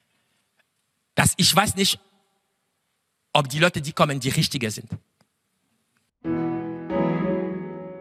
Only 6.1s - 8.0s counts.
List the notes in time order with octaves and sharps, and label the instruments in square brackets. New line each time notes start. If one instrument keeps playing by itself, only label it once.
[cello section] B2 G#3 B3 [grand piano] E3
[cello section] E3 G#3 B3 E4 G#4 [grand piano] F#3
[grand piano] F#3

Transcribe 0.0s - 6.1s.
dass ich weiß nicht, ob die Leute, die kommen, die richtige sind.